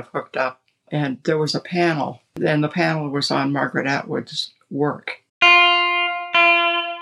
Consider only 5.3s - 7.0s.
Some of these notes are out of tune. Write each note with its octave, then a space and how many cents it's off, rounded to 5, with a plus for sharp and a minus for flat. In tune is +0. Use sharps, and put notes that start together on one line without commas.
F4 +5
F4 -40